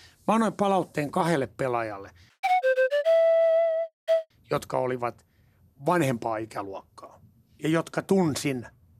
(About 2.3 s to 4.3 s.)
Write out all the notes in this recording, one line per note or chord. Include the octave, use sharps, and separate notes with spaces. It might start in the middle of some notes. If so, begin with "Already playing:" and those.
G5
F#5
C5
C5
D5
E5
E5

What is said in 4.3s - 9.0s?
jotka olivat vanhempaa ikäluokkaa ja jotka tunsin